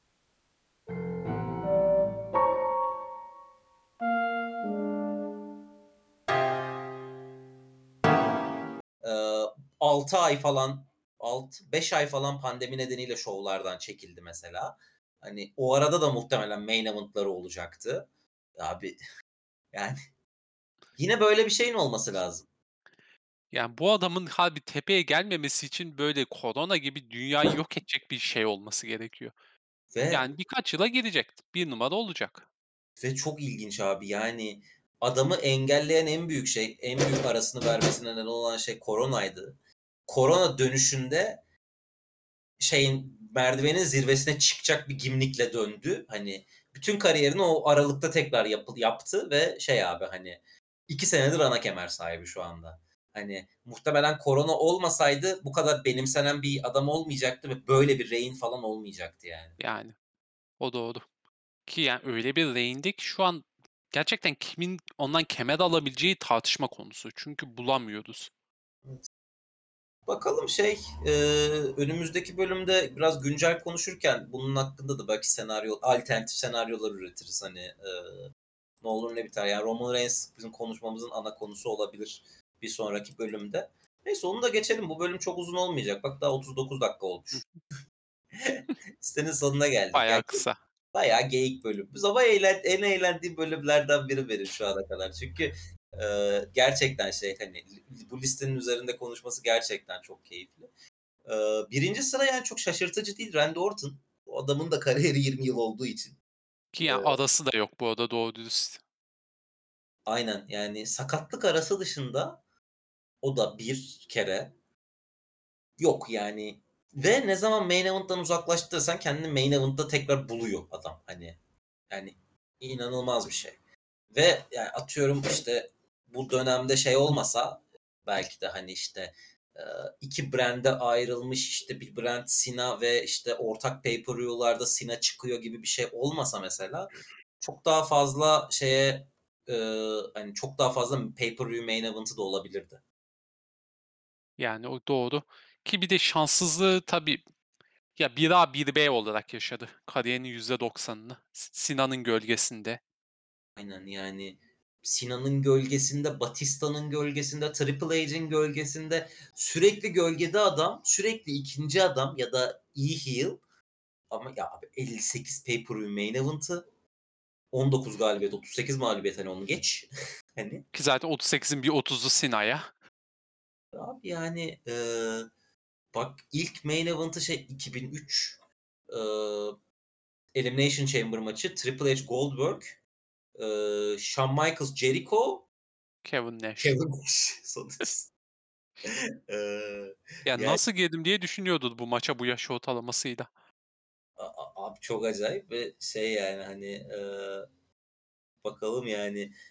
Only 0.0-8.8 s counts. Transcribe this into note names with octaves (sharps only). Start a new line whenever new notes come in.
F1 A4 G6 C7
A1 B3 F#5
G3 D5
C5 C#5 A5 A#5 C#6
A#3 F5
G#3 D4
C3 F4 G4 D#5 G#5
A#3 B3 C#4 E4 G4